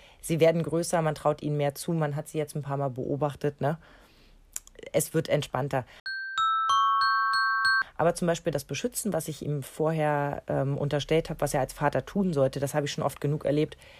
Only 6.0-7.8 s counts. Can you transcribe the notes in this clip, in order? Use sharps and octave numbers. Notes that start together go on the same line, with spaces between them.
G6
E6
C#6
G6
G6
G6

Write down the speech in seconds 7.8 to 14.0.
Aber zum Beispiel das Beschützen, was ich ihm vorher ähm, unterstellt habe, was er als Vater tun sollte, das habe ich schon oft genug erlebt,